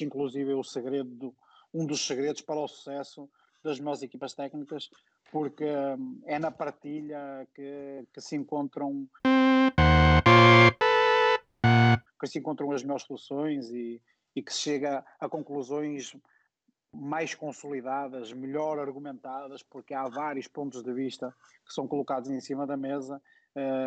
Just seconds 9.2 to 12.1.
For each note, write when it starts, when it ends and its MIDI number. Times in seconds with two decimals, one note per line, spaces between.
9.25 9.68 60
9.78 10.19 39
9.78 10.19 72
9.78 10.19 78
10.26 10.69 46
10.26 10.69 65
10.26 10.69 72
10.26 10.69 73
10.26 10.69 84
10.26 10.69 86
10.81 11.36 69
10.81 11.36 71
11.64 11.95 46
11.64 11.95 78